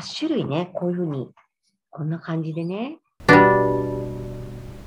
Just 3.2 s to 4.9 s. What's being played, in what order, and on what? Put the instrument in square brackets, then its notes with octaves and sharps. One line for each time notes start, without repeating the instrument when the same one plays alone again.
[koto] B2 G3 D4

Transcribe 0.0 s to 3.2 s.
種類ねこういうふうにこんな感じでね